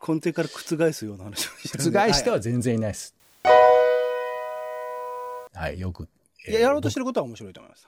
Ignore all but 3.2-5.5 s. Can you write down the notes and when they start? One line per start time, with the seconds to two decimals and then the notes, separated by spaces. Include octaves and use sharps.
3.45 B4 D#5 F#5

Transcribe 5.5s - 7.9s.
はい、よく。いや、やろうとしてることは面白いと思います。